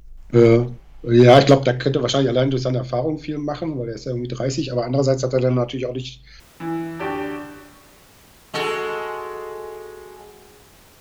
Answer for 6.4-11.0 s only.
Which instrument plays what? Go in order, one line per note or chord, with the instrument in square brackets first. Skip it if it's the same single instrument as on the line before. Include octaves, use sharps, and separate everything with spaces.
[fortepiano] E3
D2 G4 D5 A5
[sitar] G#3 F#4 A4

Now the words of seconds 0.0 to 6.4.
Äh, ja, ich glaube, da könnte wahrscheinlich allein durch seine Erfahrung viel machen, weil er ist ja irgendwie 30, aber andererseits hat er dann natürlich auch nicht